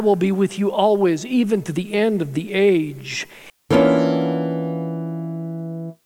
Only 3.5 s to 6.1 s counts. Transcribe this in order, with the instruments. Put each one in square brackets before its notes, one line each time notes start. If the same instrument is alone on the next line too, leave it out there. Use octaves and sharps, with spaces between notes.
[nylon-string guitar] E3 A#3 B3 C#4 D4 F4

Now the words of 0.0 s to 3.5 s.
will be with you always, even to the end of the age.